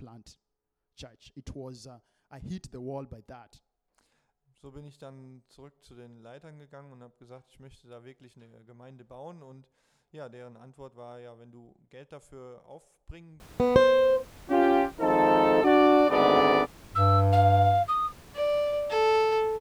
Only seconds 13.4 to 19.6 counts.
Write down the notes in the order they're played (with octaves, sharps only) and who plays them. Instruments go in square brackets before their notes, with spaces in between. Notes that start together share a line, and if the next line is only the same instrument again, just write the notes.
[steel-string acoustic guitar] B3
C5
[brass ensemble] C#4 F4 G4
G#1 F3 D#4 A4
D4 F#4 D5
G#1 D2 G#2 D3 B3 D5
[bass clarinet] G2 [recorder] E6
[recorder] F5
D#6
[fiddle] D5
A4